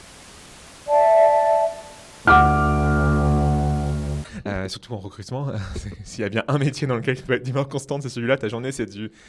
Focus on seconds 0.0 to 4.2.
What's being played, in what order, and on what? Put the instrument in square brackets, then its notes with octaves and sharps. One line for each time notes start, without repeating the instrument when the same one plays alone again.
[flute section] D5 E5 A5
[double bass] D2 [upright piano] F#5 D6 F6